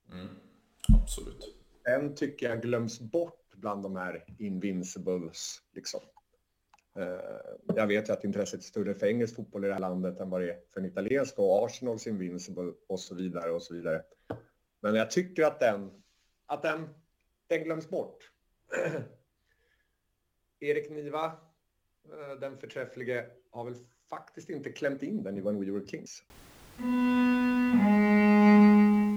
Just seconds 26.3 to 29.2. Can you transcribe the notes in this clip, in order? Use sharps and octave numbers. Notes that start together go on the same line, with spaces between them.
B3
G#3